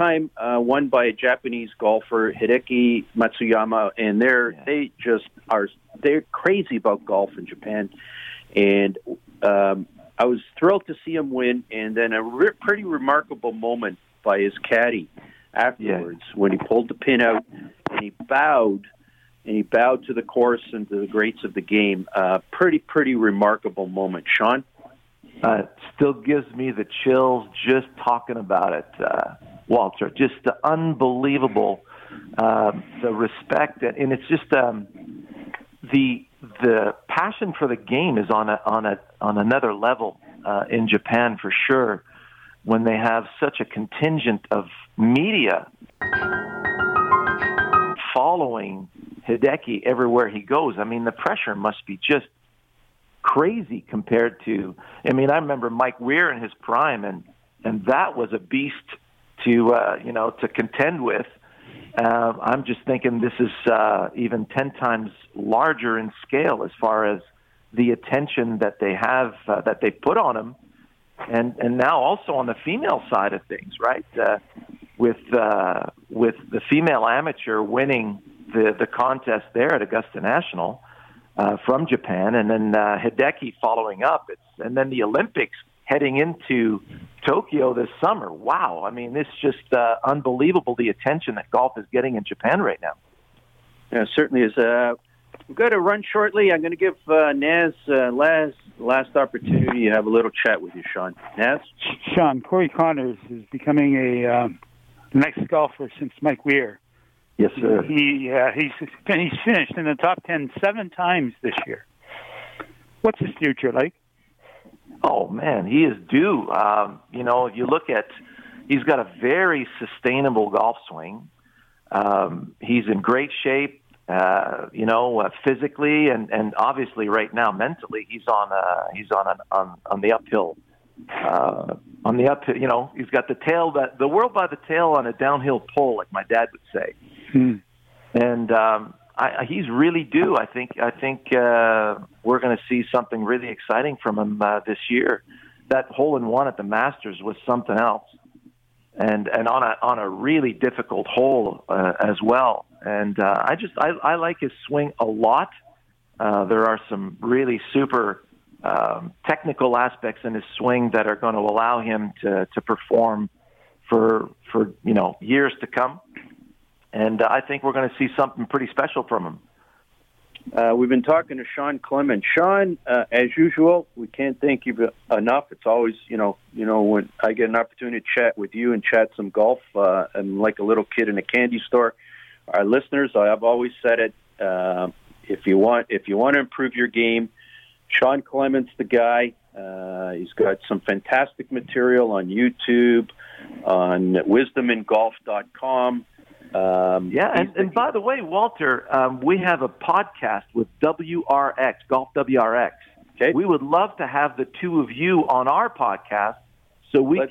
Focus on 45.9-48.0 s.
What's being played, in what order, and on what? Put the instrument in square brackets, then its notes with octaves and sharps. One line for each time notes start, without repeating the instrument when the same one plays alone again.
[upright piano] A#6
G6
F6
G6
A#6
F6
D#6
C6
G6
A#6
G6
D#6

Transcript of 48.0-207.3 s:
following Hideki everywhere he goes, I mean the pressure must be just crazy compared to. I mean, I remember Mike Weir in his prime, and and that was a beast to uh, you know to contend with. Uh, I'm just thinking this is uh, even 10 times larger in scale as far as the attention that they have, uh, that they put on him. And, and now also on the female side of things, right? Uh, with, uh, with the female amateur winning the, the contest there at Augusta National uh, from Japan, and then uh, Hideki following up. It's, and then the Olympics heading into Tokyo this summer. Wow, I mean, it's just uh, unbelievable the attention that golf is getting in Japan right now. Yeah, certainly is. Uh, we've got to run shortly. I'm going to give uh, Naz uh, last last opportunity to have a little chat with you, Shawn. Naz, Shawn Corey Conners is becoming a um, next golfer since Mike Weir. Yes, sir. He uh, he's he's finished in the top ten seven times this year. What's his future like? Oh man, he is due. Um, you know, if you look at he's got a very sustainable golf swing. Um, he's in great shape. Uh, you know, uh, physically and and obviously right now mentally, he's on uh, he's on an, on on the uphill. Uh, on the up, you know, he's got the tail that the world by the tail on a downhill pull, like my dad would say. Hmm. And um, I, he's really due. I think I think uh, we're going to see something really exciting from him uh, this year. That hole in one at the Masters was something else, and and on a on a really difficult hole uh, as well. And uh, I just I, I like his swing a lot. Uh, there are some really super um, technical aspects in his swing that are going to allow him to to perform for for you know years to come and uh, I think we're going to see something pretty special from him. Uh, we've been talking to Shawn Clement. Shawn, uh, as usual, we can't thank you enough. It's always, you know, you know, when I get an opportunity to chat with you and chat some golf, uh, I'm like a little kid in a candy store. Our listeners, I've always said it. Uh, if you want, if you want to improve your game, Shawn Clement's the guy. Uh, he's got some fantastic material on YouTube, on wisdomingolf.com. Um, yeah, and, and by the way, Walter, um, we have a podcast with WRX, Golf WRX. Okay. We would love to have the two of you on our podcast so we Let's